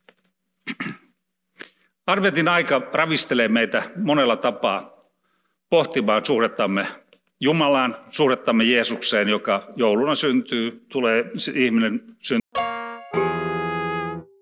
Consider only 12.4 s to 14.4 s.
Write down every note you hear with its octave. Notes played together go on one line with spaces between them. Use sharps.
A#3 C#5 F5
E2 E3 F3 G4 G#4 G#5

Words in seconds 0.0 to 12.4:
Arvetin aika ravistelee meitä monella tapaa pohtimaan suhdettamme Jumalaan, suhdettamme Jeesukseen, joka jouluna syntyy, tulee ihminen,